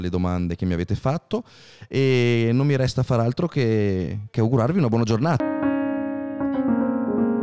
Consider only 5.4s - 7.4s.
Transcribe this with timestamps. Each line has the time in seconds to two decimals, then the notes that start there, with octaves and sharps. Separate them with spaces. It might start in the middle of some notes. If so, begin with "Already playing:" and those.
Already playing: C#4 D#4
5.63 C#4
6.40 C#4
6.54 C4
6.68 A#3
6.81 C4
7.08 G#3
7.18 A#3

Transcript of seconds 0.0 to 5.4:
alle domande che mi avete fatto. E non mi resta far altro che, che augurarvi una buona giornata